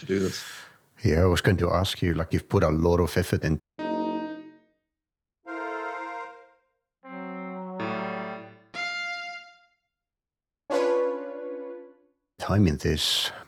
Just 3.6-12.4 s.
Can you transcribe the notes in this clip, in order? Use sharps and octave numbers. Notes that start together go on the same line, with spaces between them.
F#1 D#4
E4 A4 A#4 C5 F5
F#3 C4
A2 G3
F5
C#4 D4 F4 B4 C#5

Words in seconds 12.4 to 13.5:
time in this,